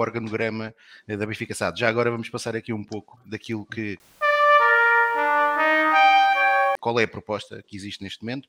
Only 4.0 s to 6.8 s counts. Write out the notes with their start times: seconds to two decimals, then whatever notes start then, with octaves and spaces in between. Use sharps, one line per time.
4.22 D5
4.60 A#4
5.16 D4
5.57 D#4
5.94 G5
6.35 C#5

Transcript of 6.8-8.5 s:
Qual é a proposta que existe neste momento.